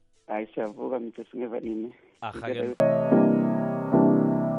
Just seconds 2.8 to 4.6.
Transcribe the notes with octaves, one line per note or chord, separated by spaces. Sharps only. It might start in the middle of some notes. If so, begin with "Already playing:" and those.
Already playing: C3 E3 A3 C#5 D#5
C3 E3 G3 A#3 D4
C3 E3 G3 A#3 D4